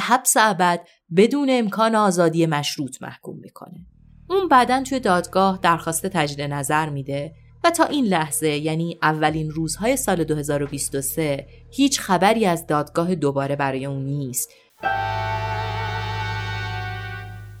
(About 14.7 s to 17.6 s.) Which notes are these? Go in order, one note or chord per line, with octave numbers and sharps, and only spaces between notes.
G#1 F2 F#4 G4 A4 E5 F#5 G5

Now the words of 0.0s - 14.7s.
حبس ابد بدون امکان آزادی مشروط محکوم می‌کنه. اون بعدا توی دادگاه درخواست تجدید نظر میده و تا این لحظه یعنی اولین روزهای سال 2023 هیچ خبری از دادگاه دوباره برای اون نیست